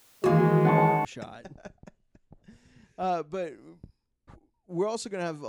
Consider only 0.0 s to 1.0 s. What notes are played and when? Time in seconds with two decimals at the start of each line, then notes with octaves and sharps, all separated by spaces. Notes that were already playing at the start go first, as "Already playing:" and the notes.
0.24 D#3 E3 G#3 A#3 F#4
0.65 F#5 A5 C#6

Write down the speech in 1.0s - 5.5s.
shot. Uh, but we're also going to have a